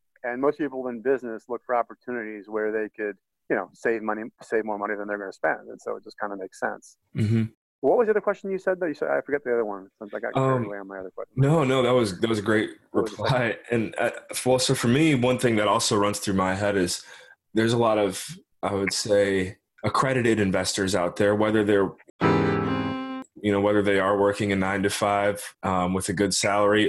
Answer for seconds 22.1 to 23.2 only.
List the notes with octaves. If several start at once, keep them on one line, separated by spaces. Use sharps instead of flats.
E2 G#2 C#3 E3 G4 A4 B5
C4